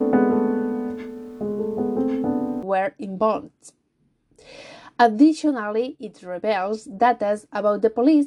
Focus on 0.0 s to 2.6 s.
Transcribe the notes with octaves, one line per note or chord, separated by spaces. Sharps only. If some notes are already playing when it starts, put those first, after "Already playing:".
Already playing: A3 B3 C4 D4
G#3 B3
A3
G#3
A3
G#3 B3
A3 C4
B3 D4